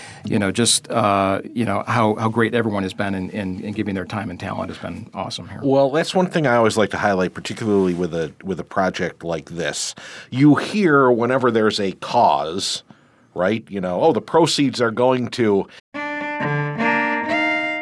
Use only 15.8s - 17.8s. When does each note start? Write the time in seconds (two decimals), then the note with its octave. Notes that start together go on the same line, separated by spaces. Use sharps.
15.94 D4
16.40 D3
16.78 A#3 D4
17.24 D#4 F5